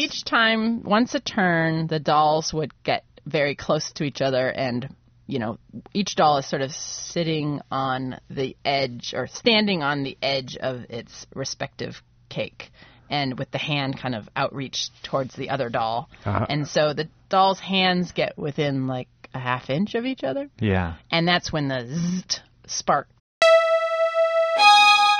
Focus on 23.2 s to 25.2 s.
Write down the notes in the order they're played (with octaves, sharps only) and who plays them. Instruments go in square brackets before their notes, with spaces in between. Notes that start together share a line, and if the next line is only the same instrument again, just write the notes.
[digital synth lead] E5
[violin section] G#5 D#6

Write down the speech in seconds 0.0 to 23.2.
each time, once a turn, the dolls would get very close to each other and you know, each doll is sort of sitting on the edge or standing on the edge of its respective cake. And with the hand kind of outreached towards the other doll. Uh-huh. And so the doll's hands get within like a half inch of each other. Yeah. And that's when the zzzt spark